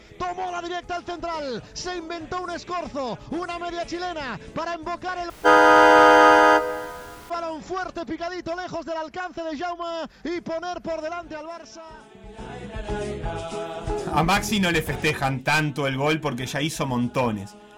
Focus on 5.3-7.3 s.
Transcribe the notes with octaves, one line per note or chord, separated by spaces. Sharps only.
D#4 G#4 B4 F5 G6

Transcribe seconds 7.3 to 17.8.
balón fuerte, picadito, lejos del alcance de Jaume y poner por delante al Barça. A Maxi no le festejan tanto el gol porque ya hizo montones.